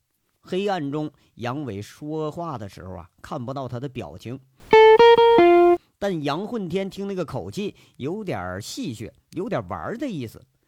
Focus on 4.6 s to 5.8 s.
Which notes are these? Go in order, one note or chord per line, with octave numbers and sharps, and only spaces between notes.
A4
A#4
A#4
F4